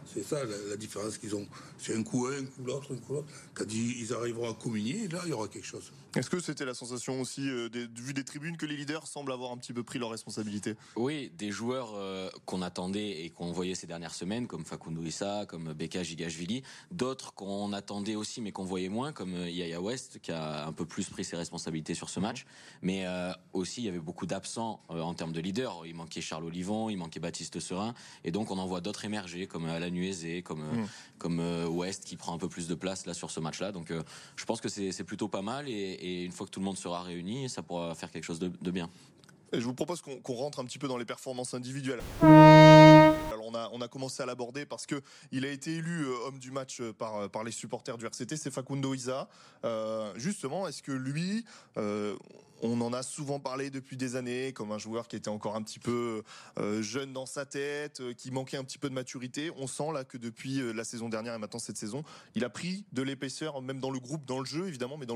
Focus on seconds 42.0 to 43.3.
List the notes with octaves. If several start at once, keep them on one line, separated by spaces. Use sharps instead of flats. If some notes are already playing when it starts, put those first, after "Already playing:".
D#3 D#4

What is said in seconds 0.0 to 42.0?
C'est ça la, différence qu'ils ont. C'est un coup un, un coup l'autre, un coup l'autre. Quand ils, arriveront à communier, là, il y aura quelque chose. Est-ce que c'était la sensation aussi, euh, des, vu des tribunes, que les leaders semblent avoir un petit peu pris leurs responsabilités? Oui, des joueurs euh, qu'on attendait et qu'on voyait ces dernières semaines, comme Facundo Issa, comme Beka Gigashvili, d'autres qu'on attendait aussi mais qu'on voyait moins, comme euh, Yaya West, qui a un peu plus pris ses responsabilités sur ce match. Mais euh, aussi, il y avait beaucoup d'absents euh, en termes de leaders. Il manquait Charles Olivon, il manquait Baptiste Serin. Et donc, on en voit d'autres émerger, comme Alan Uezé, comme, mhm. comme West, qui prend un peu plus de place là sur ce match-là. Donc, je pense que c'est plutôt pas mal. Et, une fois que tout le monde sera réuni, ça pourra faire quelque chose de, de bien je vous propose qu'on rentre un petit peu dans les performances individuelles.